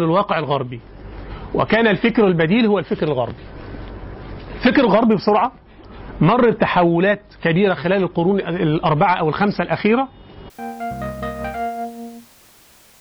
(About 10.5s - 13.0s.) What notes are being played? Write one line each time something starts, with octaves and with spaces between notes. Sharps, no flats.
A#3 G5
F5
C2
D#5
A#3 D#5
G5
A#3 F5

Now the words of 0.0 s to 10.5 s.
الواقع الغربي. وكان الفكر البديل هو الفكر الغربي. الفكر الغربي بسرعة مر بتحولات كبيرة خلال القرون الأربعة أو الخمسة الأخيرة